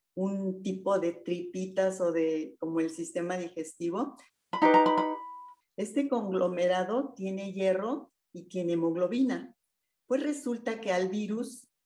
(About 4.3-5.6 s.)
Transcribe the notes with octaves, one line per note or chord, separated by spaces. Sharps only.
B5
D#4 G4 B4 A#5
A#5
B5
B5